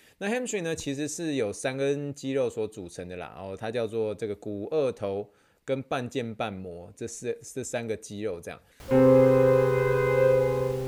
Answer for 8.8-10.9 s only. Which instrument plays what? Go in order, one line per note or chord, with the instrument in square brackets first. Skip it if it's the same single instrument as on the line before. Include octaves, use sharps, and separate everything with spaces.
[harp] C3 [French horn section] G#4 B4 C5